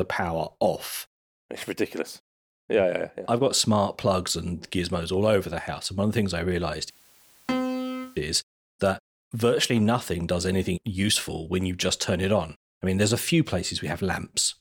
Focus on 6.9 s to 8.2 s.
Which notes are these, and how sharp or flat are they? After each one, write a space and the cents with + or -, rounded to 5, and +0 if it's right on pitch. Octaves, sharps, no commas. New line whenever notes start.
C4 -35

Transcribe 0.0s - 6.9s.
the power off. It's ridiculous. Yeah, yeah, yeah. I've got smart plugs and gizmos all over the house. And one of the things I realized